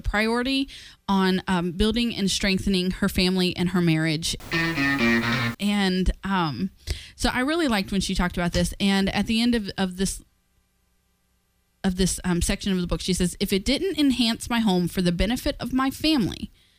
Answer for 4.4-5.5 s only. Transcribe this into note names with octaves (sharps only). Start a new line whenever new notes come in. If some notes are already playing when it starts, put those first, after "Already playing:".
E3
C#3
A#2
A#2
C3
A#2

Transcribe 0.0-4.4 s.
a priority on um, building and strengthening her family and her marriage.